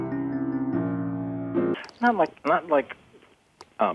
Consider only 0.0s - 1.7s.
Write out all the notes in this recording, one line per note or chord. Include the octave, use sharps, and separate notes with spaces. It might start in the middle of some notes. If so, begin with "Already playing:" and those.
Already playing: C2 C3 E3 E4
C#4
C4
C4
A#1 A#2 F3 C#4
A#2 F3 G#3 C4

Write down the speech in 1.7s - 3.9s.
Not like not like uh,